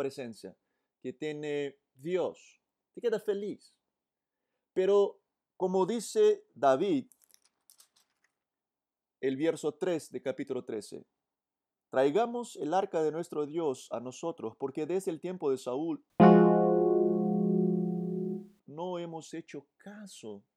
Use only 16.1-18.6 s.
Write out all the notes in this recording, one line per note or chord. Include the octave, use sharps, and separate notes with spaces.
F3 G#3 F4 F#4